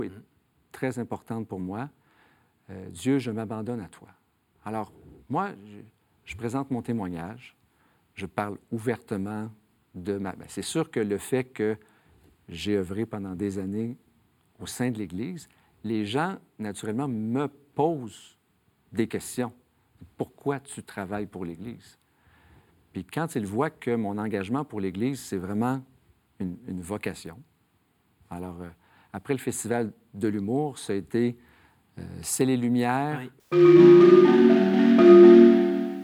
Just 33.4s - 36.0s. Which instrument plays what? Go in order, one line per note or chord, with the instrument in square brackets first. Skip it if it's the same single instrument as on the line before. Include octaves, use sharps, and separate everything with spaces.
[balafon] D#3 F4
E4
F#3 B3 D4 F4
G3 F#4
A#3 C#4
G3
A#3
C#4
G3 F4
A#3 C#4